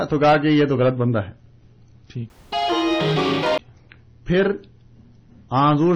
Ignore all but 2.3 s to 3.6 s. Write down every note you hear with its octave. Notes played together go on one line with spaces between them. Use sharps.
G#4 F5
E4 F4 A#4 D#5
D#3 F#3 G#4
C#4 D#4 F#4 G4 D6
F4 B4 D#5 F5 A#5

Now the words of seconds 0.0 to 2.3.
تو کہا کہ یہ تو غلط بندہ ہے۔ ٹھیک